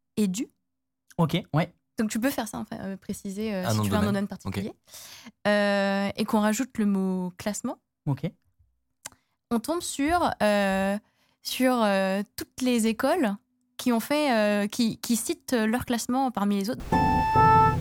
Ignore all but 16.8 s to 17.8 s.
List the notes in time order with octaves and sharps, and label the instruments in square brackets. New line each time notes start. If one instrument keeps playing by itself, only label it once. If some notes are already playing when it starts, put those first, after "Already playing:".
[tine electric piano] C#2 F#2 D3 [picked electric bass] F3 B3 C4 [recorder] A5
[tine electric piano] G1 F2 D#3 [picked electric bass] B2 E3 [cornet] A4